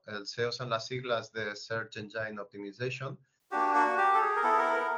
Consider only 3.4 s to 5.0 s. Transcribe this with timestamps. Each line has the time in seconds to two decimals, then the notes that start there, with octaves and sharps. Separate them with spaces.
3.51 A#3 D4 F#4 G4
3.74 F#4
3.98 G4
4.14 A4
4.21 G#4
4.36 A#4
4.43 B3 E4 A4
4.58 A#4
4.74 A#4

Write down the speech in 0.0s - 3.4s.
El SEO son las siglas de Search Engine Optimization,